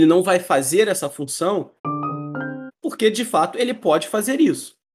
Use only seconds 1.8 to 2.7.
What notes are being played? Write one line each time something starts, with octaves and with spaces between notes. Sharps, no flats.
D3 D6
D#6
D3
C4 F6
G6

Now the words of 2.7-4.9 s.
porque de fato ele pode fazer isso.